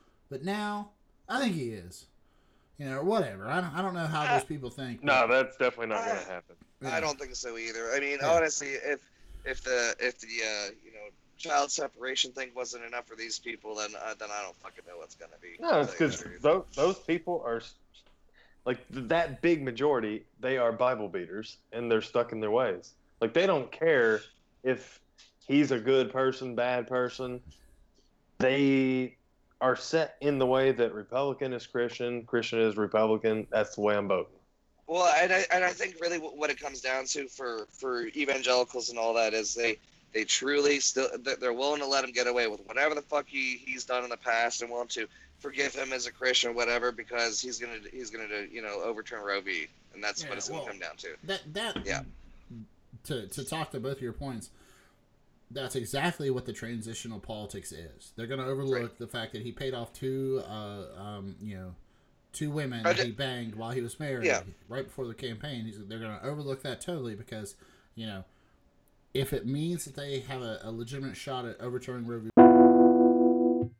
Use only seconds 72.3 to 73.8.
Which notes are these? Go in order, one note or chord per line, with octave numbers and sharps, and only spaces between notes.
B3 E4 F4 B4 F#5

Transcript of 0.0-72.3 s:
but now I think he is. You know, or whatever. I don't, I don't know how those people think. No, but- that's definitely not going to happen. I don't think so either. I mean, Yeah. honestly, if if the if the uh, you know child separation thing wasn't enough for these people, then uh, then I don't fucking know what's gonna be. No, it's to tell you because those, those people are s- like that big majority. They are Bible beaters, and they're stuck in their ways. Like they don't care if he's a good person, bad person. They are set in the way that Republican is Christian, Christian is Republican. That's the way I'm voting. Well, and I, and I think really what it comes down to for, for evangelicals and all that is they they truly still they're willing to let him get away with whatever the fuck he, he's done in the past and want to forgive him as a Christian or whatever because he's gonna he's gonna you know overturn Roe v. and that's Yeah, what it's well- gonna come down to. That that Yeah. To to talk to both of your points, that's exactly what the transactional politics is. They're going to overlook Right. the fact that he paid off two, uh, um, you know, two women he banged while he was married, Yeah. right before the campaign. He's, they're going to overlook that totally because, you know, if it means that they have a, a legitimate shot at overturning Roe v.